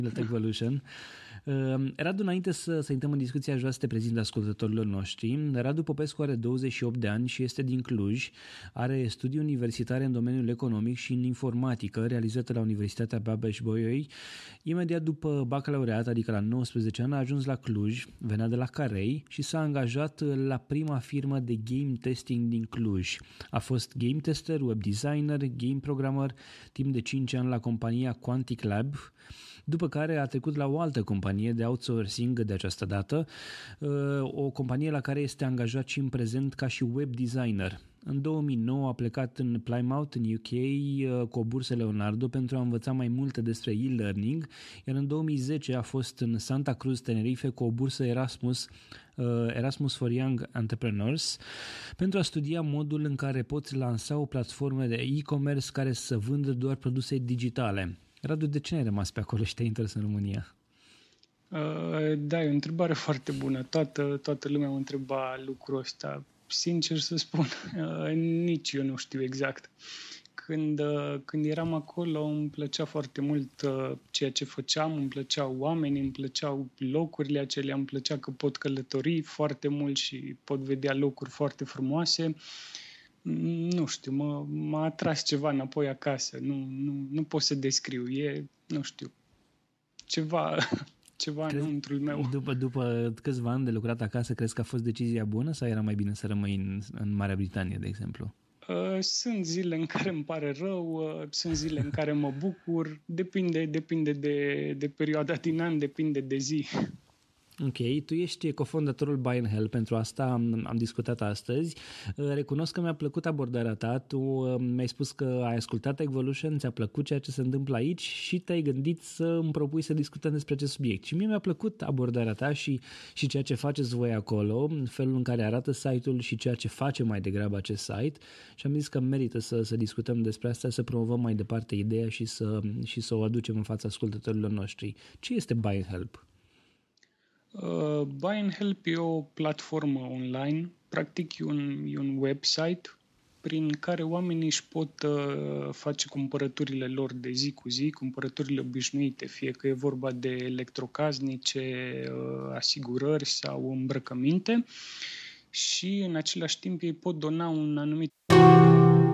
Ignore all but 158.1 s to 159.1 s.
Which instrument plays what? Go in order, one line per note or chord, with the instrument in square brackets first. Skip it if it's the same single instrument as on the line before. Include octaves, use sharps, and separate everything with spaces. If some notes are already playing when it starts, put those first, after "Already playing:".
[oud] C3 F#4 [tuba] E3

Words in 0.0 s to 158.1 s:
la Techvolution. Ehm, Radu, înainte să, să intrăm în discuție, aș vrea să te prezint ascultătorilor noștri. Radu Popescu are 28 de ani și este din Cluj. Are studii universitare în domeniul economic și în informatică, realizate la Universitatea Babeș-Bolyai. Imediat după bacalaureat, adică la 19 ani, a ajuns la Cluj, venea de la Carei și s-a angajat la prima firmă de game testing din Cluj. A fost game tester, web designer, game programmer, timp de 5 ani la compania Quantic Lab, după care a trecut la o altă companie de outsourcing de această dată, uh, o companie la care este angajat și în prezent ca și web designer. În 2009 a plecat în Plymouth, în UK, uh, cu o bursă Leonardo pentru a învăța mai multe despre e-learning, iar în 2010 a fost în Santa Cruz, Tenerife, cu o bursă Erasmus, uh, Erasmus for Young Entrepreneurs, pentru a studia modul în care poți lansa o platformă de e-commerce care să vândă doar produse digitale. Radu, de ce ai rămas pe acolo și te-ai întors în România? Uh, da, e o întrebare foarte bună. Toată, toată lumea mă întreba lucrul ăsta. Sincer să spun, uh, nici eu nu știu exact. Când, uh, când eram acolo îmi plăcea foarte mult uh, ceea ce făceam, îmi plăceau oamenii, îmi plăceau locurile acelea, îmi plăcea că pot călători foarte mult și pot vedea locuri foarte frumoase. Uh, nu știu, mă, m-a atras ceva înapoi acasă. Nu, nu, nu pot să descriu. E, nu știu, ceva, ceva crezi, înăuntrul meu. După, după câțiva ani de lucrat acasă, crezi că a fost decizia bună sau era mai bine să rămâi în, în Marea Britanie, de exemplu? Uh, sunt zile în care îmi pare rău, uh, sunt zile în care mă bucur, depinde, depinde de, de perioada din an, depinde de zi. Ok, tu ești cofondatorul Buy and Hell, pentru asta am, am discutat astăzi. Uh, recunosc că mi-a plăcut abordarea ta, tu uh, mi-ai spus că ai ascultat Evolution, ți-a plăcut ceea ce se întâmplă aici și te-ai gândit să îmi propui să discutăm despre acest subiect. Și mie mi-a plăcut abordarea ta și, și ceea ce faceți voi acolo, felul în care arată site-ul și ceea ce face mai degrabă acest site și am zis că merită să, să discutăm despre asta, să promovăm mai departe ideea și să, și să o aducem în fața ascultătorilor noștri. Ce este Buy and Help? Uh, Buy and Help e o platformă online, practic e un, e un website prin care oamenii își pot uh, face cumpărăturile lor de zi cu zi, cumpărăturile obișnuite, fie că e vorba de electrocasnice, uh, asigurări sau îmbrăcăminte. Uh, și în același timp ei pot dona un anumit